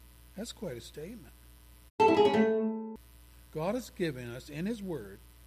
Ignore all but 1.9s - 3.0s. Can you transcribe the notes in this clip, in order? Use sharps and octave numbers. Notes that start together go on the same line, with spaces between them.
A4
E4
G#4
C#4
A3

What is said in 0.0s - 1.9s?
That's quite a statement.